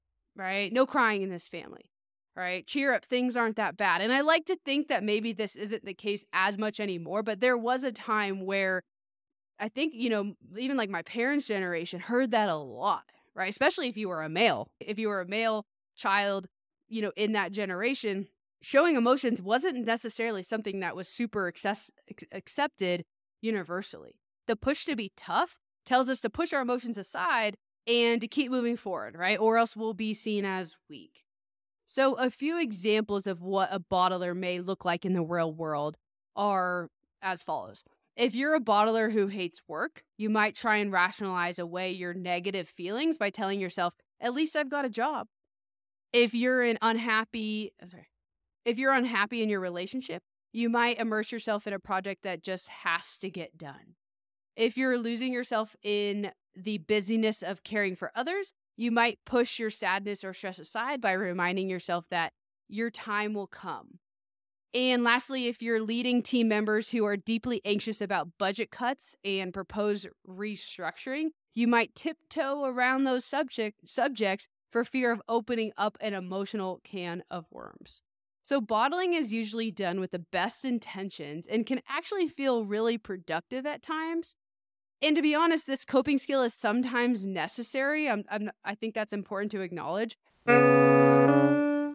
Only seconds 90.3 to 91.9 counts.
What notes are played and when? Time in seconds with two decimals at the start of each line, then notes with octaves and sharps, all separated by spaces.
90.48 C#3 B3
91.28 D4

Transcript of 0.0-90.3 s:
right? No crying in this family right? Cheer up, things aren't that bad. And I like to think that maybe this isn't the case as much anymore, but there was a time where I think, you know, even like my parents' generation heard that a lot, right? Especially if you were a male. If you were a male child, you know, in that generation, showing emotions wasn't necessarily something that was super access- accepted universally. The push to be tough tells us to push our emotions aside and to keep moving forward, right? Or else we'll be seen as weak. So, a few examples of what a bottler may look like in the real world are as follows. If you're a bottler who hates work, you might try and rationalize away your negative feelings by telling yourself, at least I've got a job. If you're an unhappy, oh, sorry, if you're unhappy in your relationship, you might immerse yourself in a project that just has to get done. If you're losing yourself in the busyness of caring for others, you might push your sadness or stress aside by reminding yourself that your time will come. And lastly, if you're leading team members who are deeply anxious about budget cuts and proposed restructuring, you might tiptoe around those subject, subjects for fear of opening up an emotional can of worms. So, bottling is usually done with the best intentions and can actually feel really productive at times, and to be honest, this coping skill is sometimes necessary. I'm, I'm, I think that's important to acknowledge.